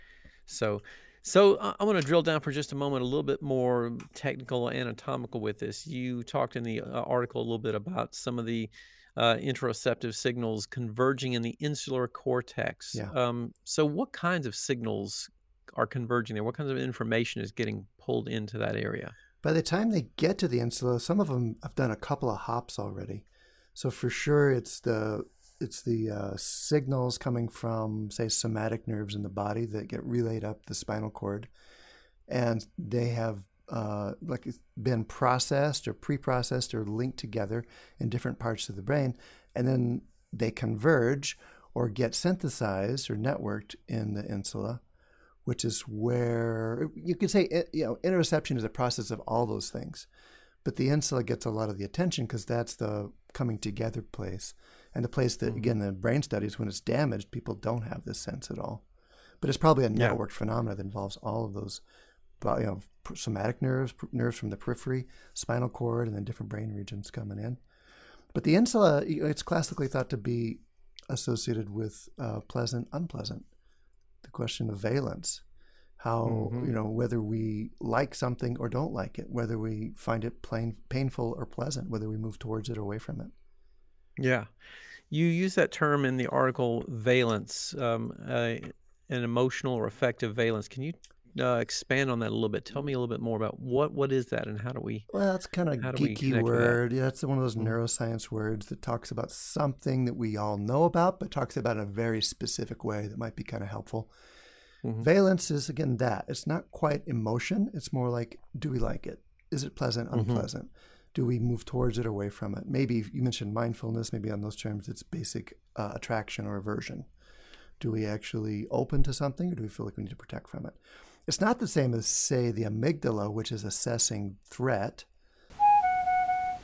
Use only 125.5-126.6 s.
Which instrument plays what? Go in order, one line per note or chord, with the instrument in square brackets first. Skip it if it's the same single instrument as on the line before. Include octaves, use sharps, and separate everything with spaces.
[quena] G#5
F#5
F#5
F#5